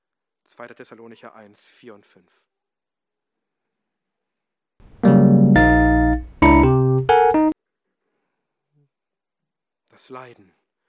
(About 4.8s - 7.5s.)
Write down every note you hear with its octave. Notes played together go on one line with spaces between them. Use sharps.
C#3 F#3 G3 A#3
A#1 D#4 F5 A6
C#2 D4 E4 A#5 B5 C#7
C3 G4
A4 A#4 F#5 G#5
D#4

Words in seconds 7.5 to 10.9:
Das Leiden